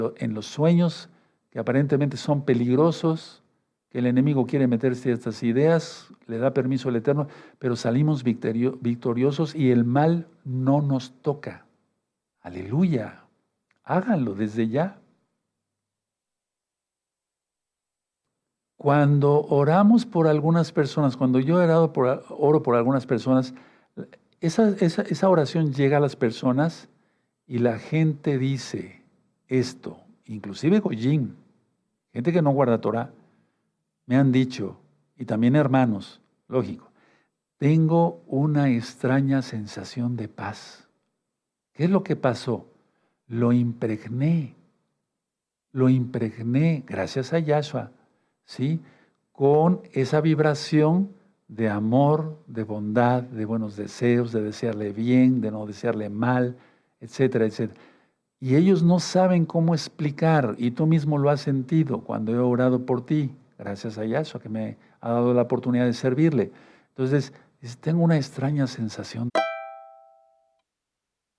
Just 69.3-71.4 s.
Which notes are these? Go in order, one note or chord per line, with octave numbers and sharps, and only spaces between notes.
E5 G5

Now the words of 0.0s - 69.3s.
en los sueños que aparentemente son peligrosos, que el enemigo quiere meterse estas ideas, le da permiso al Eterno, pero salimos victoriosos y el mal no nos toca. Aleluya. Háganlo desde ya. Cuando oramos por algunas personas, cuando yo orado por, oro por algunas personas, esa, esa oración llega a las personas y la gente dice esto, inclusive Goyín, gente que no guarda Torah, me han dicho, y también hermanos, lógico, tengo una extraña sensación de paz. ¿Qué es lo que pasó? Lo impregné, lo impregné gracias a Yahshua, ¿sí? Con esa vibración de amor, de bondad, de buenos deseos, de desearle bien, de no desearle mal, etcétera, etcétera. Y ellos no saben cómo explicar, y tú mismo lo has sentido cuando he orado por ti, gracias a Yahshua que me ha dado la oportunidad de servirle. Entonces, tengo una extraña sensación